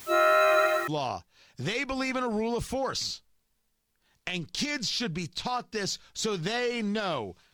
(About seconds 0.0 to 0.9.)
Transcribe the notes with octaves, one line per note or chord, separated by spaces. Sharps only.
F4 G4 D#5 E6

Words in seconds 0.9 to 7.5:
law, they believe in a rule of force. And kids should be taught this so they know